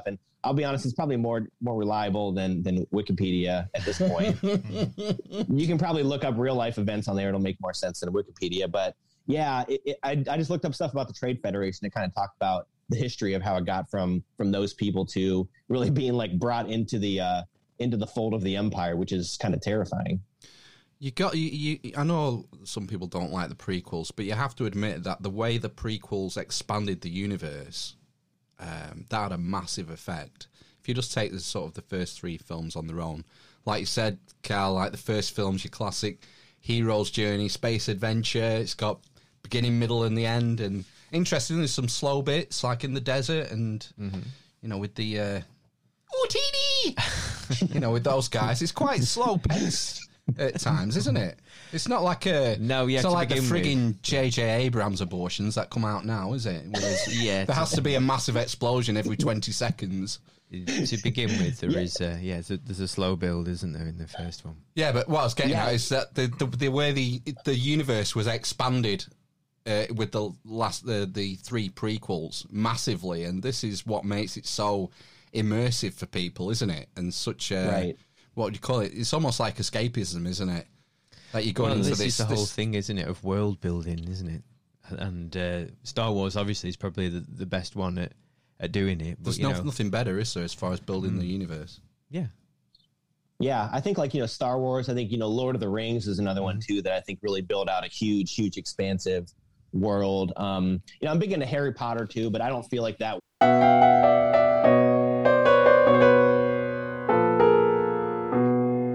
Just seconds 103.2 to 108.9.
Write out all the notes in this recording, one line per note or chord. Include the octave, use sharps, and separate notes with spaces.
B2 E5 F#5
F5 G5
E5 F#5
D5 E5
D5 E5
B2 C#5 D#5
C5 D5
B4 C#5
C5 D5
B2 C#5
C5
B4 C#5
A#2 F3 A4 B4
G#4 A#4
B2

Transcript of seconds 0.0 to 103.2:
And I'll be honest, it's probably more more reliable than than Wikipedia at this point. you can probably look up real life events on there; it'll make more sense than Wikipedia. But yeah, it, it, I I just looked up stuff about the Trade Federation to kind of talk about the history of how it got from from those people to really being like brought into the uh, into the fold of the empire, which is kind of terrifying. You got you, you. I know some people don't like the prequels, but you have to admit that the way the prequels expanded the universe, um, that had a massive effect. If you just take the sort of the first three films on their own, like you said, Carl, like the first film's your classic hero's journey, space adventure. It's got beginning, middle, and the end. And interesting, there's some slow bits like in the desert, and you know with the uh, Utinni, you know with those guys, it's quite slow paced. at times, isn't it? It's not like a No, yeah, It's not like the frigging J.J. Abrams abortions that come out now, is it? Whereas Yeah, there has to be a massive explosion every twenty seconds. to begin with, there is uh, yeah, there's a, there's a slow build, isn't there, in the first one? Yeah, but what I was getting Yeah. at is that the, the the way the the universe was expanded uh, with the last the the three prequels massively, and this is what makes it so immersive for people, isn't it? And such a Right. what do you call it? It's almost like escapism, isn't it? That you're going Well, into this, this. is the whole this- thing, isn't it, of world building, isn't it? And uh, Star Wars obviously is probably the, the best one at, at doing it. But There's you no, know, nothing better, is there, as far as building the universe? yeah, Yeah, I think like you know Star Wars. I think you know Lord of the Rings is another one Mm-hmm. too that I think really built out a huge, huge, expansive world. Um, you know, I'm big into Harry Potter too, but I don't feel like that